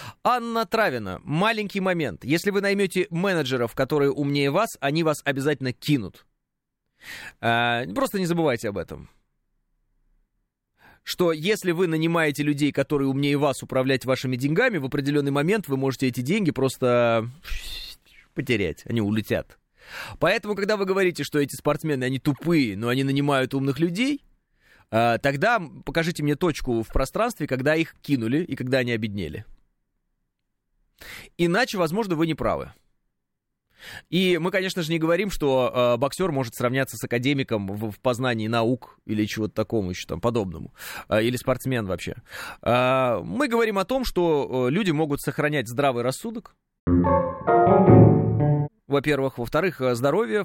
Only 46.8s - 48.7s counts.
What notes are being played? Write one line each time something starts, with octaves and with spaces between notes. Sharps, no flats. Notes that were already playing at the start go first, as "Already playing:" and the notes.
F2
C5 C#5 A5
F4 A#4 D#5 F5
F#3 G3 G#4
D#2 A2 C3 F3 F#3
D3